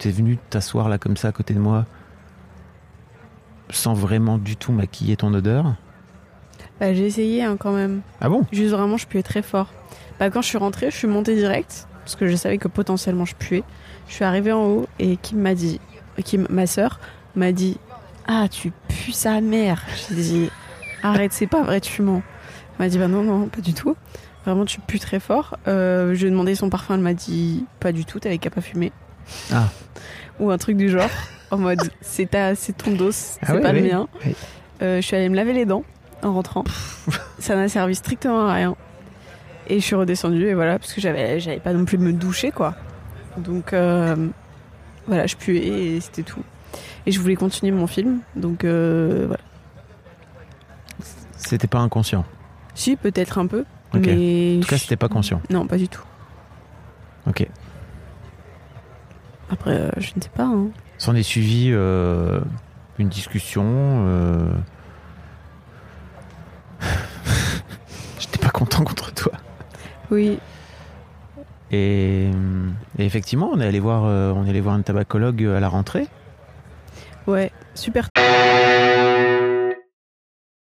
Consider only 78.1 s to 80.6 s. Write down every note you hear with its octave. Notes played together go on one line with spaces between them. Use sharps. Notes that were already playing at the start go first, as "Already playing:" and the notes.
F#4 B4 D#5